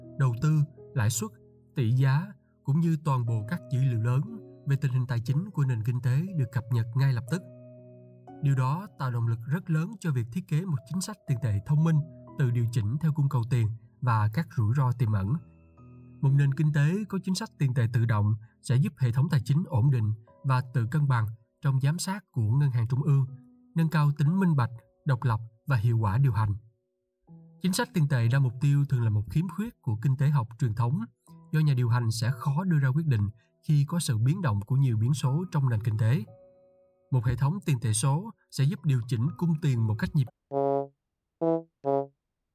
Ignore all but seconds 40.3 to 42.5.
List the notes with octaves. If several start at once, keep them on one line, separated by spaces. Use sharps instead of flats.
C#3
E3
C#3